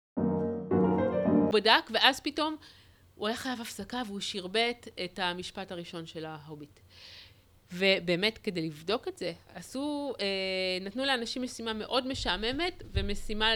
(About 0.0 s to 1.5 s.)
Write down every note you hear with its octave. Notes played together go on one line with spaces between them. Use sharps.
F#2 D#3 F#3 A#3 D#4
F#2 D#3 F#3 A#3 F#4
A#4
C5
D5
F#2 D3 G3 A#3 D#5